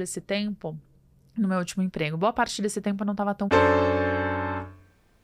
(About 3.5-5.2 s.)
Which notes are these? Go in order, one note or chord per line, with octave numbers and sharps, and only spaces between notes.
F#2 D4 A4 C5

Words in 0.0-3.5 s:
desse tempo, no meu último emprego, boa parte desse tempo eu não estava tão